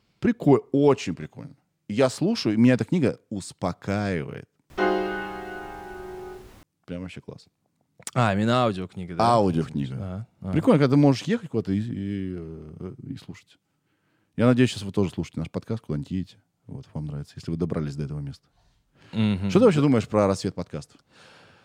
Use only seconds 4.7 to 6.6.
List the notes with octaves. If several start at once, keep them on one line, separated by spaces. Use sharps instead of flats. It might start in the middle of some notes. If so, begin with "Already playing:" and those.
G3 D#4 F4 F#4 G#4 C5